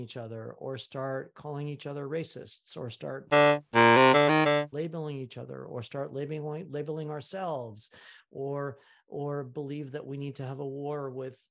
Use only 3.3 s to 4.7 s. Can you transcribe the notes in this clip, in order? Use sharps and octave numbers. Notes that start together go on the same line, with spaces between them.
D3
A#2
C3
D3
D#3
D3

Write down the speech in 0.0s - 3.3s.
each other or start calling each other racists or start